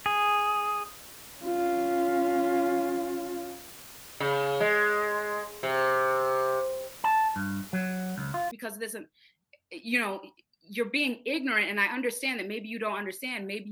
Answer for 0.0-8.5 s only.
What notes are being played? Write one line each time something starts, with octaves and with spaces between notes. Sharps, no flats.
G#4
C#4 F4
C#3
G#3
C3
A5
G2
F#3
C#2
F4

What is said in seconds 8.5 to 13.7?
because of this, And, you know, you're being ignorant. And I understand that maybe you don't understand. Maybe